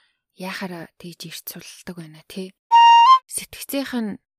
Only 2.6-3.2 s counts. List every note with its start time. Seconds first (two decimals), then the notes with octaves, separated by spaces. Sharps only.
2.72 A#5
3.06 C6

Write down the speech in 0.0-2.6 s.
яхаараа тэгж ирц сулдаг байна тий.